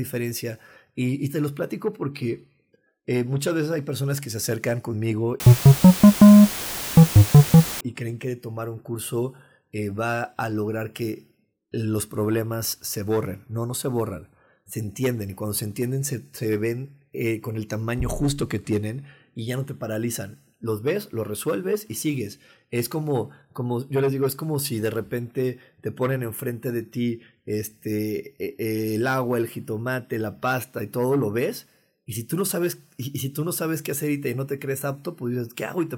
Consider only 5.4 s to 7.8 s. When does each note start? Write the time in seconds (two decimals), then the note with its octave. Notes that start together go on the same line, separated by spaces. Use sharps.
5.46 B2
5.65 C#3
5.84 F#3
6.03 G#3
6.21 G#3
6.97 E3
7.16 G#2
7.34 D3
7.54 E3